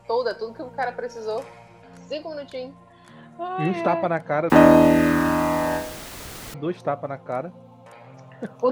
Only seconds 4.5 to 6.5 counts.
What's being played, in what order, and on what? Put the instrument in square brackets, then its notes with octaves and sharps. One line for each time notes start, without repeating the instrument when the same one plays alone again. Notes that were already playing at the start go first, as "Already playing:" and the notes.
[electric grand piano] E2 D4 D#5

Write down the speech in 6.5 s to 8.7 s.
dois tapas na cara. O